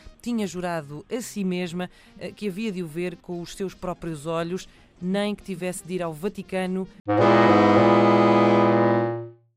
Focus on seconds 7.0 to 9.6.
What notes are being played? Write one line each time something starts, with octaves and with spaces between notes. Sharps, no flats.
G#2
A#2 G#3 B3 E4
G#2
A#2